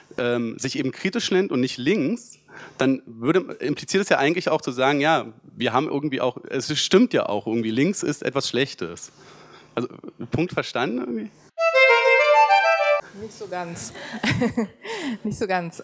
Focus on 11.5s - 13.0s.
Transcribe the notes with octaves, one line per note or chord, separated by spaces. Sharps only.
E5
C5
A#4
C5
D5
A5
G5
E5
D5